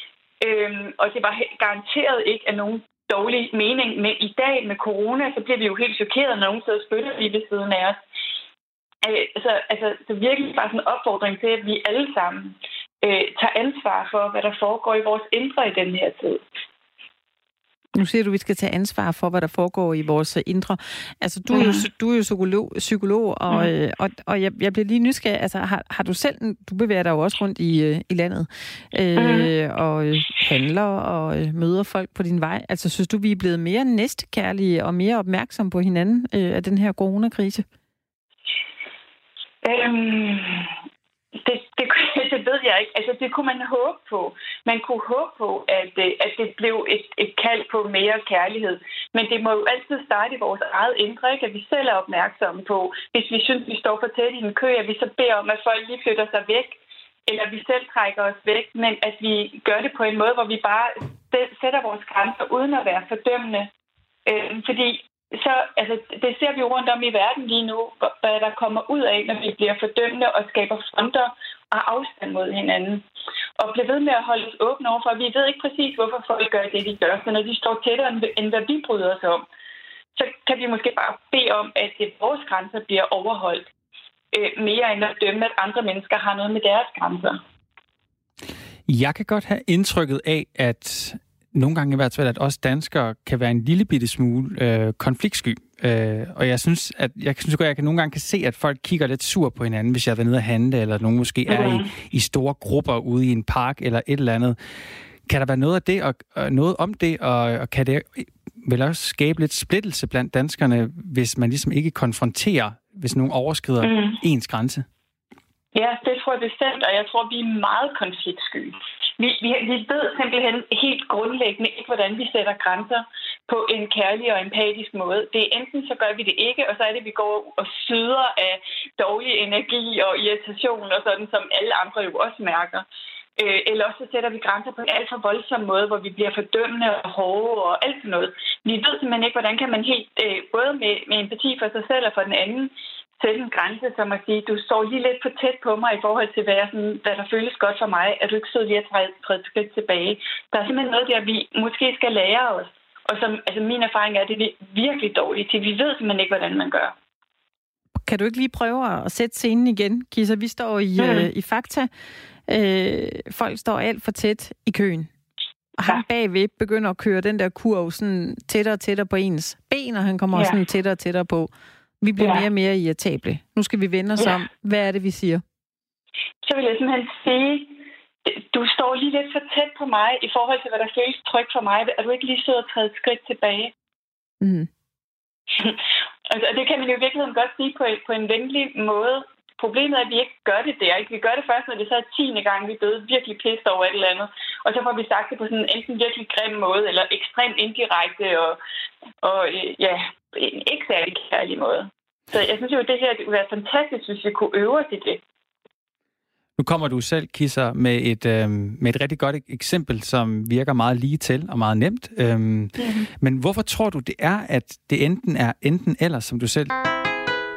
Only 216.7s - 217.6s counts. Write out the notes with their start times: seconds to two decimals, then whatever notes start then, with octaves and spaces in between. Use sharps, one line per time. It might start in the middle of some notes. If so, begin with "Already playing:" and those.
Already playing: C4
216.85 E4
217.05 G#4
217.27 B4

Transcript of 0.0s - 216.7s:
Øhm, og det var garanteret ikke af nogen dårlig mening. Men i dag med corona, så bliver vi jo helt chokeret, når nogen sidder og spytter lige ved siden af os. Øh, så altså, det er virkelig bare sådan en opfordring til, at vi alle sammen øh, tager ansvar for, hvad der foregår i vores indre i den her tid. Nu siger du, at vi skal tage ansvar for, hvad der foregår i vores indre. Altså, du er jo, mhm. du er jo psykolog, psykolog og, mm. øh, og, og jeg, jeg bliver lige nysgerrig. Altså, har, har du selv... Du bevæger dig jo også rundt i, øh, i landet øh, mm. og øh, handler og øh, møder folk på din vej. Altså, synes du, vi er blevet mere næstekærlige og mere opmærksomme på hinanden øh, af den her coronakrise? Øhm, det, det, det ved jeg ikke. Altså, det kunne man håbe på. Man kunne håbe på, at, øh, at det blev et, et kald på mere kærlighed. Men det må jo altid starte i vores eget indre, ikke? at vi selv er opmærksomme på, hvis vi synes, vi står for tæt i en kø, at vi så beder om, at folk lige flytter sig væk, eller vi selv trækker os væk, men at vi gør det på en måde, hvor vi bare sætter vores grænser uden at være fordømmende. Øh, fordi så, altså, det ser vi rundt om i verden lige nu, hvad der kommer ud af, når vi bliver fordømmende og skaber fronter og afstand mod hinanden. Og bliver ved med at holde os åbne overfor. Vi ved ikke præcis, hvorfor folk gør det, de gør. Så når de står tættere, end hvad vi bryder os om, så kan vi måske bare bede om, at vores grænser bliver overholdt øh, mere end at dømme, at andre mennesker har noget med deres grænser. Jeg kan godt have indtrykket af, at nogle gange i hvert fald, at os danskere kan være en lille bitte smule øh, konfliktsky. Øh, og jeg synes, at jeg synes at jeg kan nogle gange kan se, at folk kigger lidt sur på hinanden, hvis jeg er været nede at handle, eller nogen måske er i, i store grupper ude i en park eller et eller andet. Kan der være noget af det, og, og noget om det, og, og kan det vel også skabe lidt splittelse blandt danskerne, hvis man ligesom ikke konfronterer, hvis nogen overskrider mm. ens grænse? Ja, det tror jeg bestemt, og jeg tror, vi er meget konfliktsky. Vi, vi, vi ved simpelthen helt grundlæggende ikke, hvordan vi sætter grænser på en kærlig og empatisk måde. Det er enten så gør vi det ikke, og så er det, at vi går og syder af dårlig energi og irritation og sådan, som alle andre jo også mærker. Øh, eller også så sætter vi grænser på en alt for voldsom måde, hvor vi bliver fordømmende og hårde og alt sådan noget. Vi ved simpelthen ikke, hvordan kan man helt, øh, både med, med empati for sig selv og for den anden, sætte en grænse, som at sige, du står lige lidt for tæt på mig i forhold til, hvad, jeg sådan, hvad der føles godt for mig. Er du ikke sød lige at træde, træde et skridt tilbage? Der er simpelthen noget der, vi måske skal lære os. Og som, altså min erfaring er, at det er virkelig dårligt til. Vi ved simpelthen ikke, hvordan man gør. Kan du ikke lige prøve at sætte scenen igen, Kisa? Vi står i, mm. øh, i Fakta. Øh, folk står alt for tæt i køen. Og ja. bagved begynder at køre den der kurv sådan tættere og tættere på ens ben, og han kommer ja. også sådan tættere og tættere på. Vi bliver ja. mere og mere irritable. Nu skal vi vende os ja. om. Hvad er det, vi siger? Så vil jeg simpelthen sige, du står lige lidt for tæt på mig i forhold til, hvad der føles trygt for mig. Er du ikke lige siddet og taget et skridt tilbage? Mm. altså, det kan man jo i virkeligheden godt sige på, på en venlig måde. Problemet er, at vi ikke gør det der. Ikke? Vi gør det først, når det så er tiende gang, vi er blevet virkelig pissed over et eller andet. Og så får vi sagt det på sådan enten virkelig grim måde, eller ekstremt indirekte, og, og øh, ja, en ikke særlig kærlig måde. Så jeg synes jo, at det her det ville være fantastisk, hvis vi kunne øve os i det. Nu kommer du selv, Kisser, med et, øh, med et rigtig godt eksempel, som virker meget lige til og meget nemt. Øhm, mm-hmm. Men hvorfor tror du, det er, at det enten er enten eller, som du selv